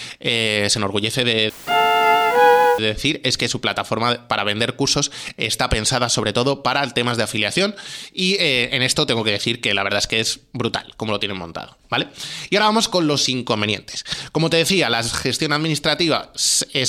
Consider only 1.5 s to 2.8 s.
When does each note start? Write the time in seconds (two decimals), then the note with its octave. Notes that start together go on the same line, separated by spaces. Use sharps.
1.68 A4 F5
2.34 B4 G#5